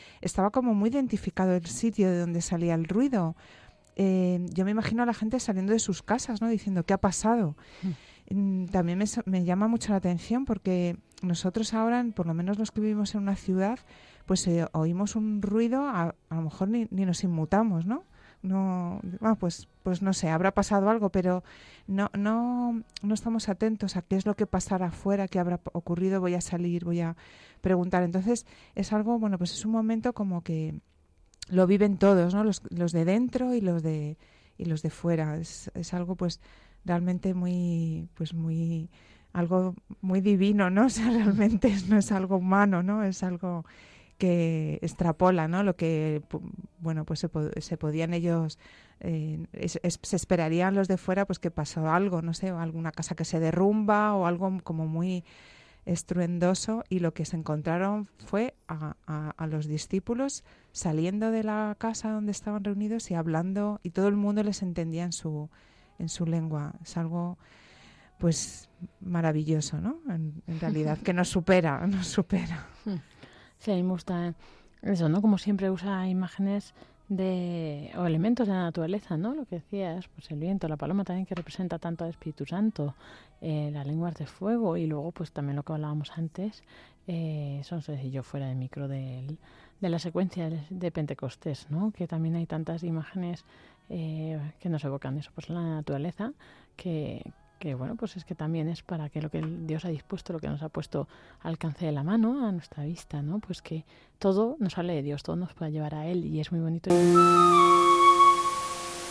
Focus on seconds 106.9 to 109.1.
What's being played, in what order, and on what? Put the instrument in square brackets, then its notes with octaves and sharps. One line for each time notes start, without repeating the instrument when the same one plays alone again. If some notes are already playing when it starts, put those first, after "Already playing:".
Already playing: [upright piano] F3
[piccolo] E6
D#6
D6
C#6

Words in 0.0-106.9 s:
estaba como muy identificado el sitio de donde salía el ruido. Eh, yo me imagino a la gente saliendo de sus casas, ¿no? Diciendo, ¿qué ha pasado? Mm. También me, me, llama mucho la atención porque nosotros ahora, por lo menos los que vivimos en una ciudad, pues eh, oímos un ruido, a, a lo mejor ni, ni nos inmutamos, ¿no? No ah, pues pues no sé habrá pasado algo pero no no no estamos atentos a qué es lo que pasará afuera qué habrá ocurrido voy a salir voy a preguntar. Entonces es algo bueno pues es un momento como que lo viven todos no los, los de dentro y los de y los de fuera. Es, es algo pues realmente muy pues muy algo muy divino no o sea realmente no es algo humano no es algo que extrapola ¿no? lo que bueno pues se, se podían ellos eh, se esperarían los de fuera pues que pasó algo no sé alguna casa que se derrumba o algo como muy estruendoso y lo que se encontraron fue a, a, los discípulos saliendo de la casa donde estaban reunidos y hablando y todo el mundo les entendía en su en su lengua. Es algo pues maravilloso no en, en realidad que nos supera nos supera Sí, a mí me gusta eso, ¿no? Como siempre usa imágenes de o elementos de la naturaleza, ¿no? Lo que decías, pues el viento, la paloma también que representa tanto al Espíritu Santo, eh, las lenguas de fuego y luego pues también lo que hablábamos antes, eh, son si yo fuera de micro de, de la secuencia de, Pentecostés, ¿no? Que también hay tantas imágenes eh, que nos evocan eso, pues la naturaleza, que, que bueno, pues es que también es para que lo que Dios ha dispuesto, lo que nos ha puesto al alcance de la mano, a nuestra vista, ¿no? Pues que todo nos sale de Dios, todo nos puede llevar a Él y es muy bonito,